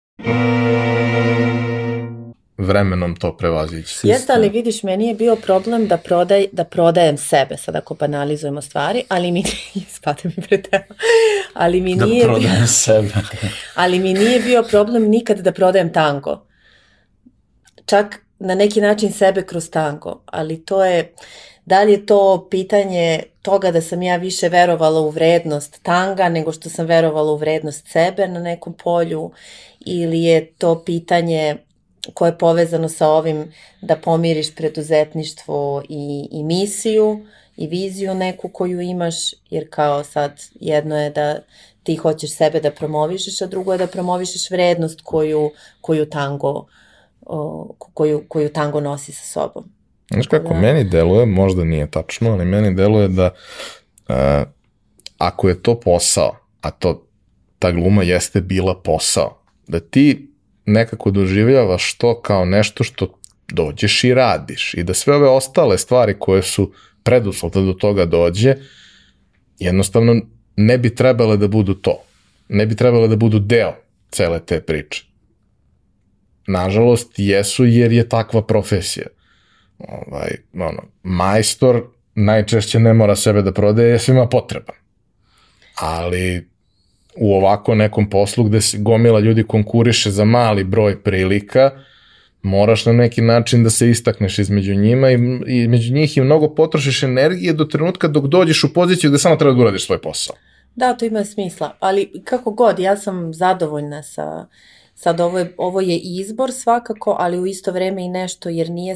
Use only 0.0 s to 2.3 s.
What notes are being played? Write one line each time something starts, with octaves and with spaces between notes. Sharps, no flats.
A#2 B3 A#4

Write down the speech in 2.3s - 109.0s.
vremenom to prevazići. Jeste, ali vidiš, meni je bio problem da, prodaj, da prodajem sebe, sad ako banalizujemo stvari, ali mi, spate mi pre tema, ali mi da nije... Da prodajem bio, sebe. ali mi nije bio problem nikad da prodajem tango. Čak na neki način sebe kroz tango, ali to je, da li je to pitanje toga da sam ja više verovala u vrednost tanga nego što sam verovala u vrednost sebe na nekom polju ili je to pitanje koje je povezano sa ovim da pomiriš preduzetništvo i, i misiju i viziju neku koju imaš, jer kao sad jedno je da ti hoćeš sebe da promovišeš, a drugo je da promovišeš vrednost koju, koju tango koju, koju tango nosi sa sobom. Znaš kako, da... meni deluje, možda nije tačno, ali meni deluje da uh, ako je to posao, a to ta gluma jeste bila posao, da ti nekako doživljavaš to kao nešto što dođeš i radiš i da sve ove ostale stvari koje su preduslov da do toga dođe, jednostavno ne bi trebale da budu to. Ne bi trebale da budu deo cele te priče. Nažalost, jesu jer je takva profesija. Ovaj, ono, majstor najčešće ne mora sebe da prodaje, je svima potreban. Ali u ovako nekom poslu gde se gomila ljudi konkuriše za mali broj prilika, moraš na neki način da se istakneš između njima i, i među njih i mnogo potrošiš energije do trenutka dok dođeš u poziciju gde samo treba da uradiš svoj posao. Da, to ima smisla, ali kako god, ja sam zadovoljna sa, sad ovo je, ovo je izbor svakako, ali u isto vreme i nešto, jer nije